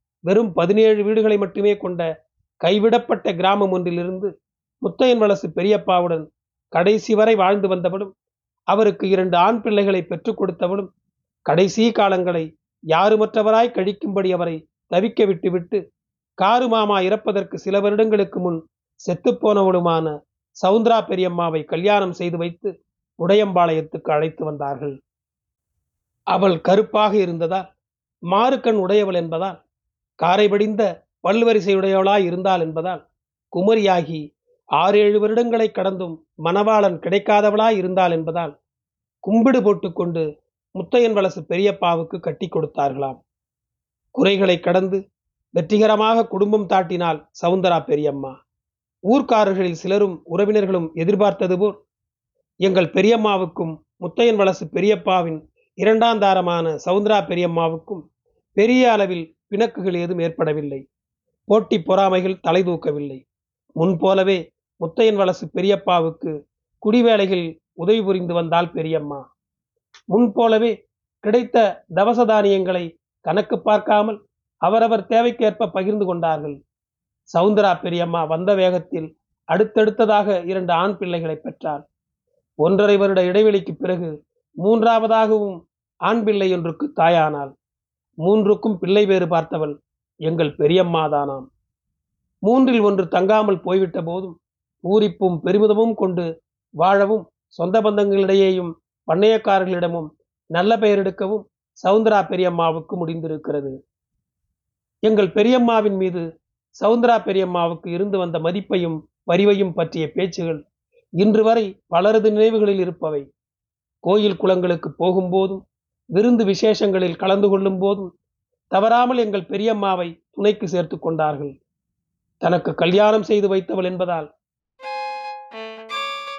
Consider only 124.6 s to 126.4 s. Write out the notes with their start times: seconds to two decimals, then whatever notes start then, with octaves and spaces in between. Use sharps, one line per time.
124.80 C5 G#5
125.51 A3
125.89 C#5 D6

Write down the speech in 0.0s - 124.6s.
வெறும் பதினேழு வீடுகளை மட்டுமே கொண்ட கைவிடப்பட்ட கிராமம் ஒன்றிலிருந்து முத்தையன் வலசு பெரியப்பாவுடன் கடைசி வரை வாழ்ந்து வந்தவளும் அவருக்கு இரண்டு ஆண் பிள்ளைகளை பெற்றுக் கொடுத்தவளும் கடைசி காலங்களை யாருமற்றவராய் கழிக்கும்படி அவரை தவிக்க விட்டுவிட்டு காரு மாமா இறப்பதற்கு சில வருடங்களுக்கு முன் செத்துப்போனவளுமான சவுந்தரா பெரியம்மாவை கல்யாணம் செய்து வைத்து உடையம்பாளையத்துக்கு அழைத்து வந்தார்கள். அவள் கருப்பாக இருந்ததால் மாறுக்கண் உடையவள் என்பதால் காரை படிந்த பல்வரிசையுடையவளாய் இருந்தாள் என்பதால் குமரியாகி ஆறேழு வருடங்களை கடந்தும் மணவாளன் கிடைக்காதவளாய் இருந்தாள் என்பதால் கும்பிடு போட்டுக்கொண்டு முத்தையன் வலசு பெரியப்பாவுக்கு கட்டி கொடுத்தார்களாம். குறைகளை கடந்து வெற்றிகரமாக குடும்பம் தாட்டினாள் சவுந்தரா பெரியம்மா. ஊர்க்காரர்களில் சிலரும் உறவினர்களும் எதிர்பார்த்தது போல் எங்கள் பெரியம்மாவுக்கும் முத்தையன் வலசு பெரியப்பாவின் இரண்டாம் தாரமான சவுந்தரா பெரியம்மாவுக்கும் பெரிய அளவில் பிணக்குகள் ஏதும் ஏற்படவில்லை. போட்டி பொறாமைகள் தலை தூக்கவில்லை. முன்போலவே முத்தையன் வலசு பெரியப்பாவுக்கு குடிவேளைகள் உதவி புரிந்து வந்தால் பெரியம்மா. முன்போலவே கிடைத்த தவச தானியங்களை கணக்கு பார்க்காமல் அவரவர் தேவைக்கேற்ப பகிர்ந்து கொண்டார்கள். சவுந்தரா பெரியம்மா வந்த வேகத்தில் அடுத்தடுத்ததாக இரண்டு ஆண் பிள்ளைகளை பெற்றாள். ஒன்றரை வருட இடைவெளிக்கு பிறகு மூன்றாவதாகவும் ஆண் பிள்ளை ஒன்றுக்கு தாயானாள். மூன்றுக்கும் பிள்ளை வேறு பார்த்தவள் எங்கள் பெரியம்மாதானாம். மூன்றில் ஒன்று தங்காமல் போய்விட்ட போதும் பூரிப்பும் பெருமிதமும் கொண்டு வாழவும் சொந்த பந்தங்களிடையேயும் பண்ணையக்காரர்களிடமும் நல்ல பெயர் எடுக்கவும் சவுந்தரா பெரியம்மாவுக்கு முடிந்திருக்கிறது. எங்கள் பெரியம்மாவின் மீது சவுந்தரா பெரியம்மாவுக்கு இருந்து வந்த மதிப்பையும் பரிவையும் பற்றிய பேச்சுகள் இன்று வரை பலரது நினைவுகளில் இருப்பவை. கோயில் குளங்களுக்கு போகும்போதும் விருந்து விசேஷங்களில் கலந்து கொள்ளும் போதும் தவறாமல் எங்கள் பெரியம்மாவை துணைக்கு சேர்த்து கொண்டார்கள். தனக்கு கல்யாணம் செய்து வைத்தவள் என்பதால்